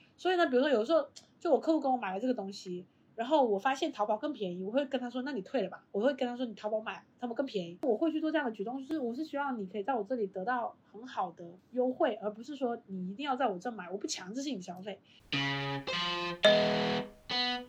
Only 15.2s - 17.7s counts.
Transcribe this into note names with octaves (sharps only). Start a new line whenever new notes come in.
C#3
F3 C5
G#3 B3 D#5
B3